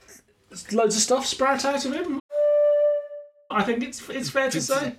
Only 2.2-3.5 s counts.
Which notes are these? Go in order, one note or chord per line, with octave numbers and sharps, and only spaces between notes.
D5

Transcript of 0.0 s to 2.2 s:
loads of stuff sprout out of him.